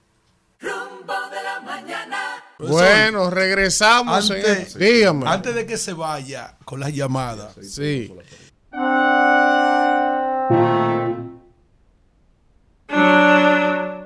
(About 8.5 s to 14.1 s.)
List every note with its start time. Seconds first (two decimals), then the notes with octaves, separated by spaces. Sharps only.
8.74 C4 D4 F#5
10.50 A#2 D#3 A3 F4
12.90 F#3 D4